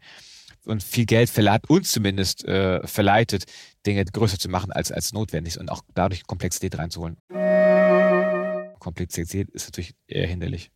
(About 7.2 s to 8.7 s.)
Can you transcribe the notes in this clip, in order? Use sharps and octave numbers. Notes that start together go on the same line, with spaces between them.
F#3 D#5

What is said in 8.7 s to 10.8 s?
Komplexität ist natürlich eher hinderlich.